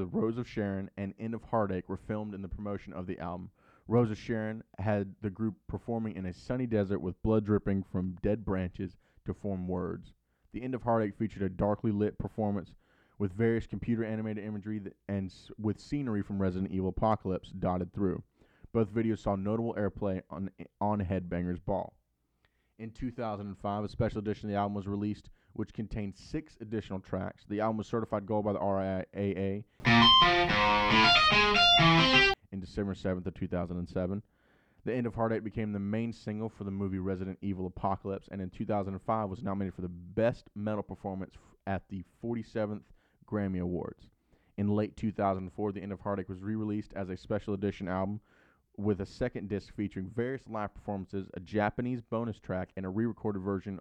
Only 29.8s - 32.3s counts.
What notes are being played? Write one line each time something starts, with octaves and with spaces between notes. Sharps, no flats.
A#2
C6
F3
G#2
A2
F5
D#5
G#3
F5
E3
C4
G4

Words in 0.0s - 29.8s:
The Rose of Sharon and End of Heartache were filmed in the promotion of the album. Rose of Sharon had the group performing in a sunny desert with blood dripping from dead branches to form words. The End of Heartache featured a darkly lit performance with various computer animated imagery and with scenery from Resident Evil Apocalypse dotted through. Both videos saw notable airplay on, on Headbangers Ball. In 2005, a special edition of the album was released, which contained six additional tracks. The album was certified gold by the RIAA